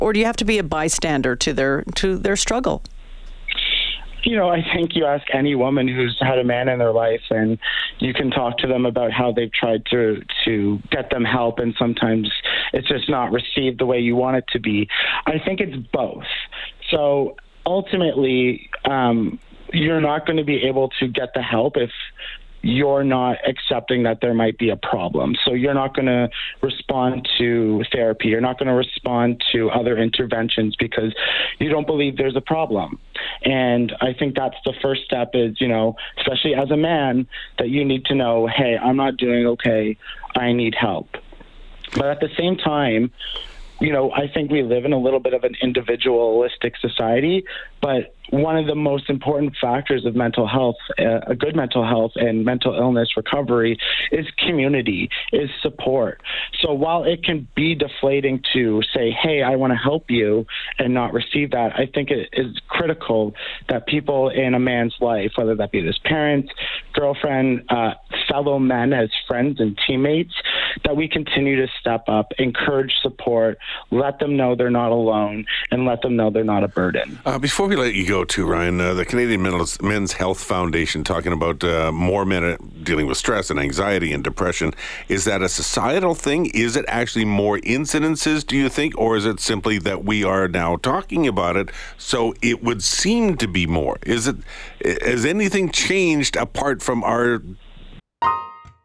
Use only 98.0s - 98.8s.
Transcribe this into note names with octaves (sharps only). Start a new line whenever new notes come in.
A#5 C6 D#6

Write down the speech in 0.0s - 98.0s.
or do you have to be a bystander to their to their struggle? you know, I think you ask any woman who's had a man in their life, and you can talk to them about how they've tried to to get them help, and sometimes it's just not received the way you want it to be. I think it's both. So ultimately, um, you're not going to be able to get the help if you're not accepting that there might be a problem. So you're not going to respond to therapy. You're not going to respond to other interventions because you don't believe there's a problem. And I think that's the first step is, you know, especially as a man, that you need to know, hey, I'm not doing okay. I need help. But at the same time, you know, I think we live in a little bit of an individualistic society, but one of the most important factors of mental health, uh, a good mental health and mental illness recovery is community, is support. So while it can be deflating to say, hey, I want to help you and not receive that, I think it is critical that people in a man's life, whether that be his parents, girlfriend, uh, fellow men as friends and teammates, that we continue to step up, encourage support, let them know they're not alone, and let them know they're not a burden. Uh, before we let you go, too, Ryan, uh, the Canadian Men's, Health Foundation talking about uh, more men dealing with stress and anxiety and depression. Is that a societal thing? Is it actually more incidences, do you think, or is it simply that we are now talking about it, so it would seem to be more? Is it has anything changed apart from our